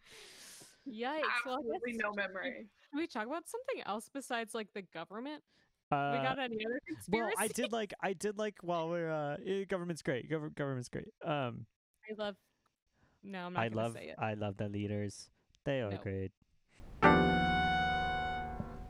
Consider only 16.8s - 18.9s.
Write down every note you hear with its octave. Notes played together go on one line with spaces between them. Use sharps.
D#2 F3 B3 D4 G4 A4 F#5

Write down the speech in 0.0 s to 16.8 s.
Yikes! Well, Absolutely guess- no memory. Can we talk about something else besides like the government? Uh, we got any other well. I did like I did like while we're uh eh, government's great. Gov- government's great. Um I love. No, I'm not I love say it. I love the leaders. They are No. great.